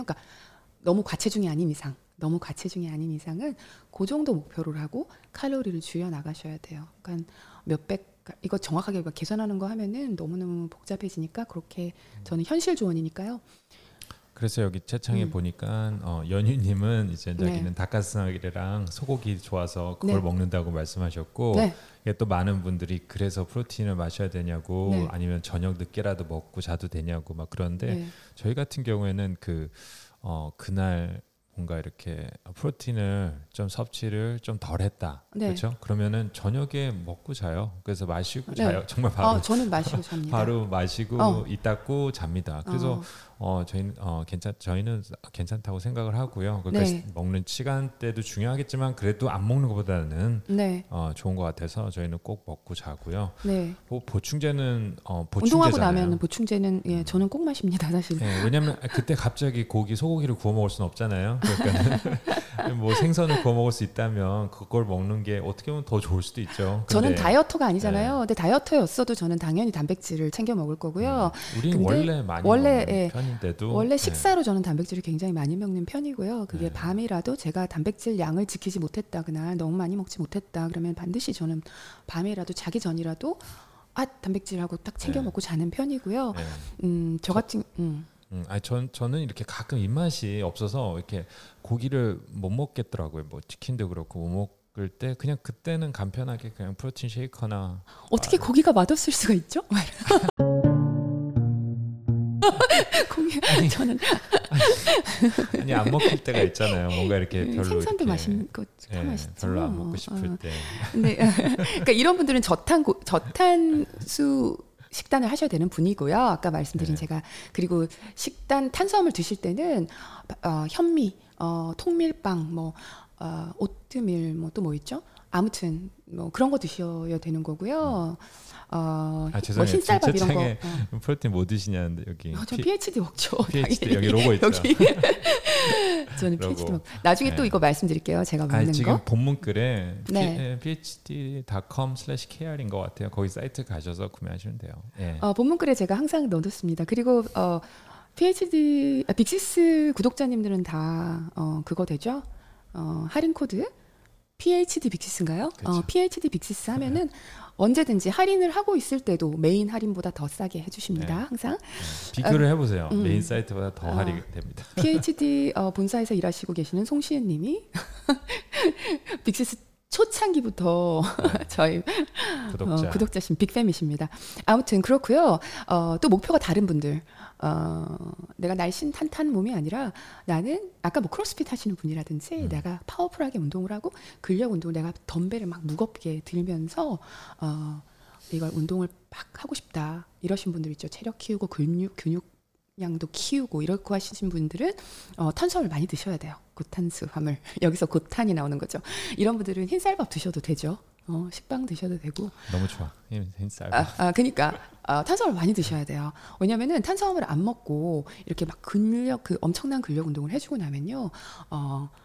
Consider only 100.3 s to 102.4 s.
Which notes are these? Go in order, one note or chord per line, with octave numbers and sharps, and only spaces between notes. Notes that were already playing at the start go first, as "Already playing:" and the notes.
C#3 C#4
A#2 D3 D4
A#2
A#2